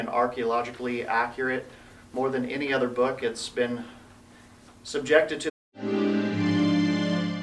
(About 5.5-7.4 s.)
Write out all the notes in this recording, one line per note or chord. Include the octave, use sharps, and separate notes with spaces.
A2 G#3 C4 D4 G4
G#2 F3 D4 D5 C6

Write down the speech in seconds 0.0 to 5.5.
and archaeologically accurate. More than any other book, it's been subjected to